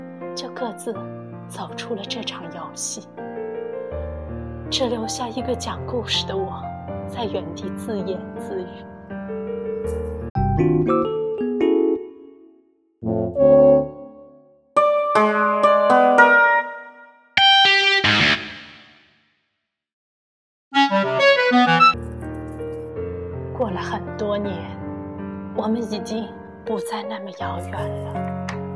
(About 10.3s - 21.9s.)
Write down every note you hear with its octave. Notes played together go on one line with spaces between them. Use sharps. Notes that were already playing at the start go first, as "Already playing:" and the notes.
G#1 G2 C3 G3 G5
D#3 C4 D4 F4 F#4
A#3 E4 F#4 C5 D6 E6
A4
B3 G#4
C#4 E4 F#4 G#4 A4
F2 A2
D2 C4 C#5
D5
G#3
D5
B3
A#4
G5
G4
G#2
D2
C#4
G3
C3
C#5
B4
B3
E3
E6